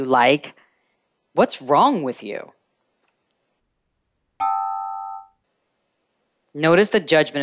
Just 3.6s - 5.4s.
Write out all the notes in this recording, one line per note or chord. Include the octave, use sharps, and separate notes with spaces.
G5 A5 D#6 E6